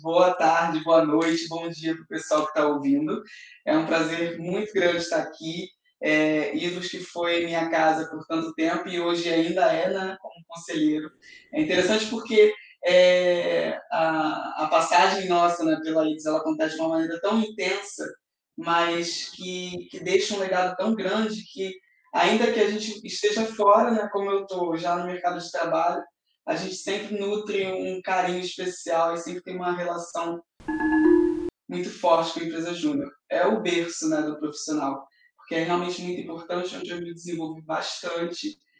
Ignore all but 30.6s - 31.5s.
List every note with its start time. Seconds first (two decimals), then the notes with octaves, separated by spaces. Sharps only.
30.68 D#4
30.80 D#4
30.92 D#4
31.05 F4